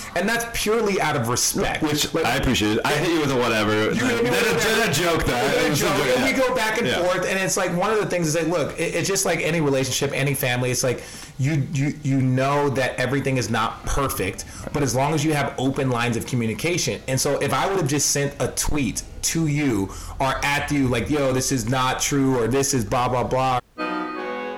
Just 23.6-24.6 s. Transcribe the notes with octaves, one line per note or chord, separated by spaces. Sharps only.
F3 F#3 B3 D#4 D#5
G#3 B3 F#4 B4 C#5